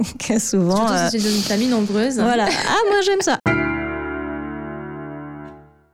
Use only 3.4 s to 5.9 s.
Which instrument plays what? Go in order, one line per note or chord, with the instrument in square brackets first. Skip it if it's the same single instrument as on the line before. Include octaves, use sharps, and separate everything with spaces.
[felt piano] D2 E4 F6 B6 C7 D7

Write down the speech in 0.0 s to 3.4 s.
que souvent. Surtout si dans une famille nombreuse. Voilà. Ah moi j'aime ça.